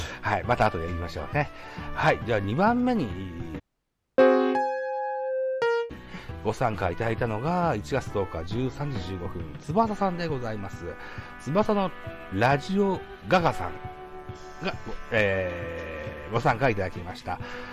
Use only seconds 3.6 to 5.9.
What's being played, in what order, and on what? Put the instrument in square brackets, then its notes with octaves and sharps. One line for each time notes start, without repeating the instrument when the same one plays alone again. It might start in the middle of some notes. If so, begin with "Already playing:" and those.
[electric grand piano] C4 F#4 G#4 [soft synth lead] C5
[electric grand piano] G#5
A#4